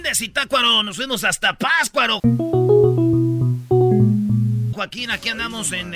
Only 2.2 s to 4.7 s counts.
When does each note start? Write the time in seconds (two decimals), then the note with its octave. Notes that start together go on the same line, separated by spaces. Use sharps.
2.24 B2 A#3
2.39 E4
2.53 B2 F#4
2.69 G#4
2.84 B2 F#4
2.98 E4
3.13 B2
3.41 B2
3.71 B2 F#4
3.81 F#4
3.91 G#3
4.00 A#2
4.29 A#2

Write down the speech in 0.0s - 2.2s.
de Zitácuaro, nos fuimos hasta Páscuaro,